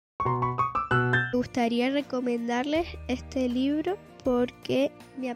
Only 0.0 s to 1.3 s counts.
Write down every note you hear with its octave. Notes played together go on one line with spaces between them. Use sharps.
C#6
B2 A#5 C6
B5 C#6
C#6 D#6
D6 E6
B2 E6 F#6
G6 A6